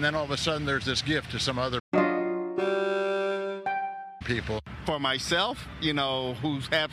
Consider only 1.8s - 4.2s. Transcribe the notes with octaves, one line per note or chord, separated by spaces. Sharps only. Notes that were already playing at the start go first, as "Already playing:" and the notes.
F#3 D4 F4 D#5 F5
G3 F#4
G5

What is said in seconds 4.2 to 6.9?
people. For myself, you know, who's had